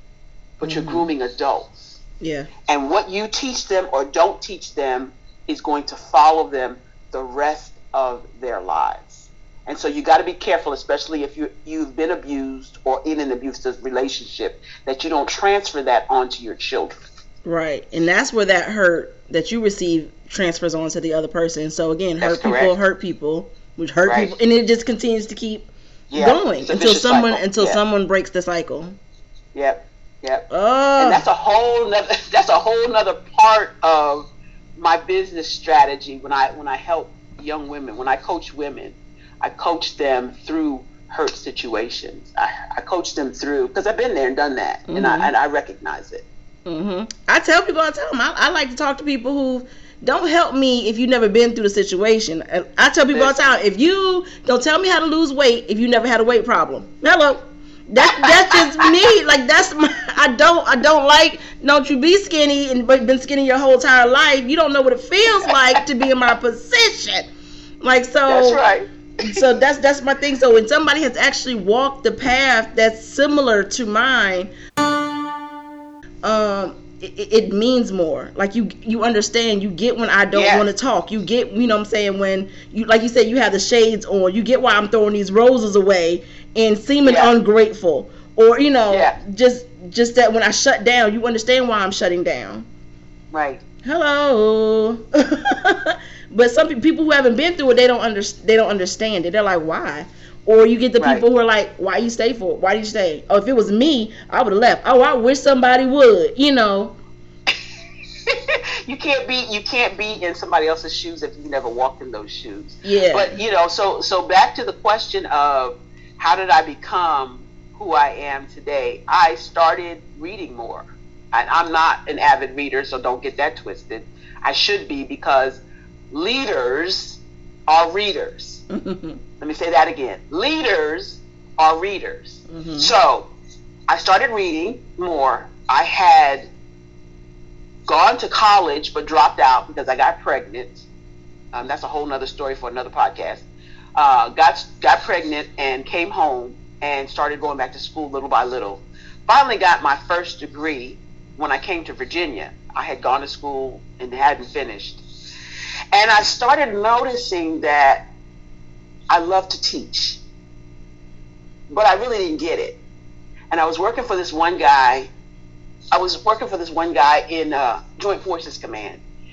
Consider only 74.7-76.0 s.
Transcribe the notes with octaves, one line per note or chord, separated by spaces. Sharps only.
D4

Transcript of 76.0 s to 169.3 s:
um, it, it means more. Like you you understand. You get when I don't want to talk. You get you know what I'm saying when you like you said you have the shades on. You get why I'm throwing these roses away and seeming Yeah. ungrateful, or you know Yeah. just just that when I shut down, you understand why I'm shutting down. Right. Hello. but some people who haven't been through it, they don't under, they don't understand it. They're like, why? Or you get the Right. people who are like, why you stay for? Why do you stay? Oh, if it was me, I would have left. Oh, I wish somebody would. You know. you can't be you can't be in somebody else's shoes if you never walked in those shoes. Yeah. But you know, so so back to the question of how did I become who I am today? I started reading more. And I'm not an avid reader, so don't get that twisted. I should be because leaders are readers. Let me say that again. Leaders are readers. Mhm. So I started reading more. I had gone to college but dropped out because I got pregnant. Um, that's a whole nother story for another podcast. Uh, got got pregnant and came home and started going back to school little by little. Finally, got my first degree when I came to Virginia. I had gone to school and hadn't finished, and I started noticing that I love to teach, but I really didn't get it. And I was working for this one guy. I was working for this one guy in uh, Joint Forces Command,